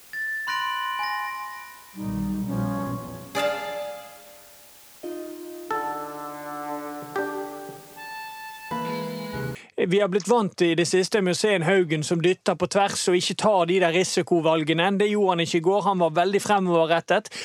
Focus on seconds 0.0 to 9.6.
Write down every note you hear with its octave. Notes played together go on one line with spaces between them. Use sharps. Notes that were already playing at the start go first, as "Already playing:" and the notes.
A6
B5 C6 F#6 A#6 D7 F#7
G#5 A#6
B1 D#3 G3 D#4
B2 F3 G3 C#4
A#1 E2
G#4 D5 F5 A5
D#4 F4 D#5
D3 A4
D4 G4
A5
E3 A#3 B4
G#3
D#2 C3 E3 F#6